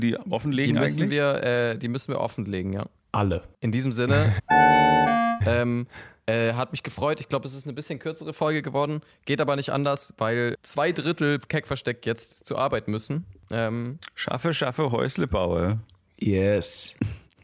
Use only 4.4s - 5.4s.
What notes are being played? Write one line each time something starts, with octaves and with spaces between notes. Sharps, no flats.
D#2 D3 F#5 A5
A#3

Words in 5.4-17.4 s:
ähm, äh, hat mich gefreut. Ich glaube, es ist eine bisschen kürzere Folge geworden. Geht aber nicht anders, weil zwei Drittel Keckversteck jetzt zur Arbeit müssen. Ähm, Schaffe, schaffe, Häusle baue. Yes.